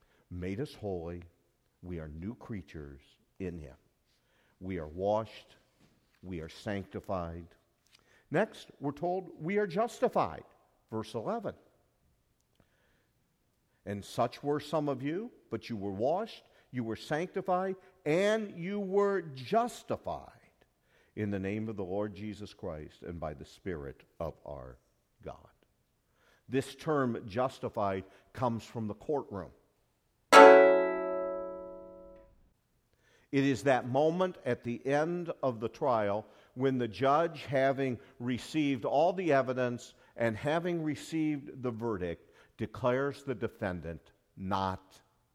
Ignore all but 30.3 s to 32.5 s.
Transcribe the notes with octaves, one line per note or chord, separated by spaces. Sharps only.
F#3 A3 C#4 E4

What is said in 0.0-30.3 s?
made us holy. We are new creatures in Him. We are washed, we are sanctified. Next, we're told we are justified. Verse 11. And such were some of you, but you were washed, you were sanctified, and you were justified in the name of the Lord Jesus Christ and by the Spirit of our God. This term justified comes from the courtroom.